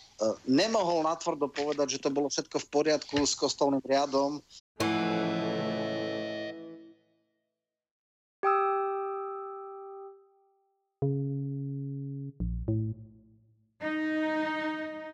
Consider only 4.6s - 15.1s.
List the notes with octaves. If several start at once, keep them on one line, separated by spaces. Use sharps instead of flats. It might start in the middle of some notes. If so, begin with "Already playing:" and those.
A2 C#3 E3 F3 A3 D#5 F#5
G4 G5 D#6 E6
C#3
A#1
A2
D#4